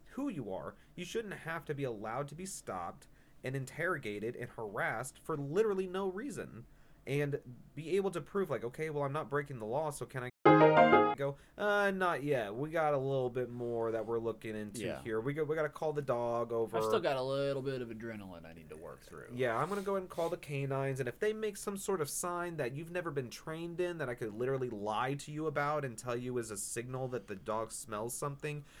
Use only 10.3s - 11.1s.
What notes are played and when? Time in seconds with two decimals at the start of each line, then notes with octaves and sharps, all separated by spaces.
10.45 D#3 G#4 C5
10.60 A#4 D#5
10.76 A#3 C5 F5
10.92 G#4